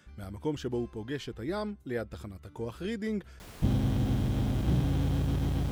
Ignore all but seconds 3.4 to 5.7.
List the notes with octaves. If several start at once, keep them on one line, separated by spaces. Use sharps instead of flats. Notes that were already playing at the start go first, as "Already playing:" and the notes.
F#1 B1 G#2 C3
C2 B2 D3 F#3
A#1 F2 C#3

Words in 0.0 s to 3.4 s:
מהמקום שבו הוא פוגש את הים, ליד תחנת הכוח רידינג,